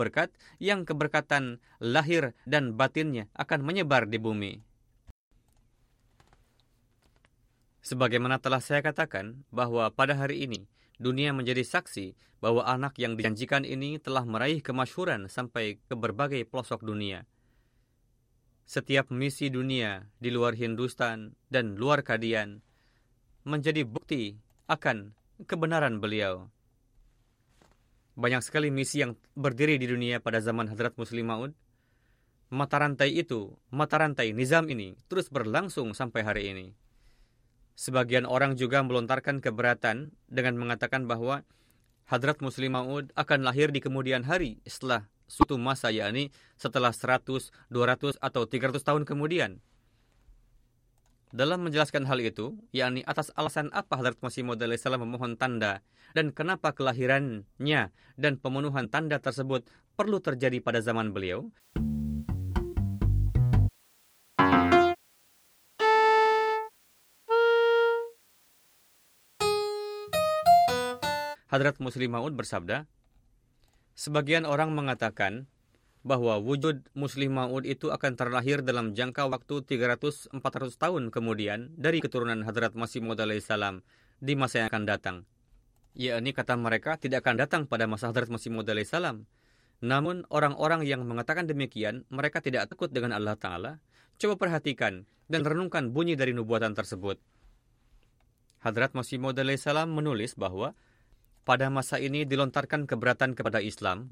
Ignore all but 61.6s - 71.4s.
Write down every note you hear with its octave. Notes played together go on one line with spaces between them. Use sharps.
D2
F#2
F4
G2
G1
B2
G1
F#2
F2
F4
A4
A#4
G#4
D#5
F5
B3
D4